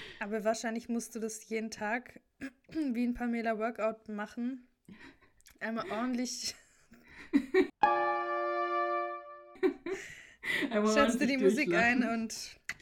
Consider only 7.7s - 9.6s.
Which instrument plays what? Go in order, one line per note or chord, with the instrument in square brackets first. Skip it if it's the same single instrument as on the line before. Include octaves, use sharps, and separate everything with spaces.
[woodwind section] F4 D5 [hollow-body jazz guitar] G#5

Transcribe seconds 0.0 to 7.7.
Aber wahrscheinlich musst du das jeden Tag wie ein Pamela Workout machen. Einmal ordentlich.